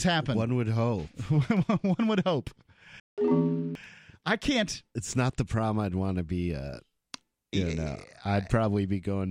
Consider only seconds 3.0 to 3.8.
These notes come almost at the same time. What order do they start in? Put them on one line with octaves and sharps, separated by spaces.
G#4 B3 E4 C4 E3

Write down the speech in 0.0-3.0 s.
happen. One would hope. One would hope.